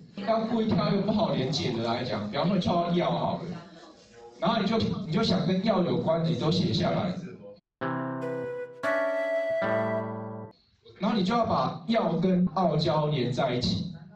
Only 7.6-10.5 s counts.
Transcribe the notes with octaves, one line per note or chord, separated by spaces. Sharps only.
C3 E3
B4
C#4 D4 E5
A2 G3